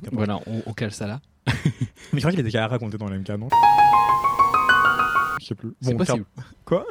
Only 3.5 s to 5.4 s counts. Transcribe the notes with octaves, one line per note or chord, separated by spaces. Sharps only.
A#5
G#5
G#5
C6
C6
C#6
C#6
D#6
F#6
F6
D#6
C#6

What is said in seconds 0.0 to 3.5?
Voilà, on, on cale ça là. Mais je crois qu'il est déjà raconté dans l'MK, non?